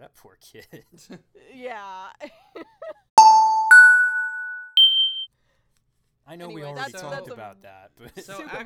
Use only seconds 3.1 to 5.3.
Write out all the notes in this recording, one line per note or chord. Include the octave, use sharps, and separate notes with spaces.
A5
F#6
G7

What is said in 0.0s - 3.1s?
That poor kid. Yeah.